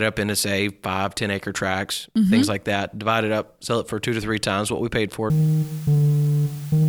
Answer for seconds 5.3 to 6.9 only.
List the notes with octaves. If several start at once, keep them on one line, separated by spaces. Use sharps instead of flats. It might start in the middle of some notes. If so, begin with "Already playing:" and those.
Already playing: D#3
D3
D#3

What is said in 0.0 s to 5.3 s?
it up into say five, 10 acre tracts, Mm-hmm. things like that. Divide it up, sell it for two to three times what we paid for